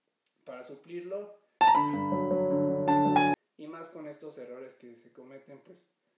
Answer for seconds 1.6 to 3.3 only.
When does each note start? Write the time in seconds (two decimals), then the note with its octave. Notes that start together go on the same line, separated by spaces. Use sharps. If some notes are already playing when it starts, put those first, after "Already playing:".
1.61 A5
1.67 A#5
1.75 D3 B5
1.93 G2
2.12 F#3
2.31 F#3
2.50 D3
2.69 D3
2.87 D3 A5
3.05 F#3
3.16 G#5